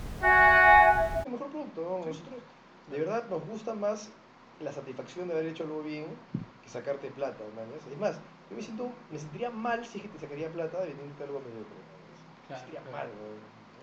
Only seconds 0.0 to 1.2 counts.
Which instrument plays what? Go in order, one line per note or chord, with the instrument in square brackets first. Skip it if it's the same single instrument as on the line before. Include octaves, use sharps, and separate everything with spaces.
[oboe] F#4 [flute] E5 [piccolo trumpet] F#5 [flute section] G#5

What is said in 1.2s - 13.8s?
el mejor producto, ¿no? nosotros de verdad nos gusta más la satisfacción de haber hecho algo bien que sacarte plata. Es más, yo me siento, me sentiría mal si es que te sacaría plata vendiendo algo mediocre, ¿no? me Claro, sentiría claro. mal, ¿no?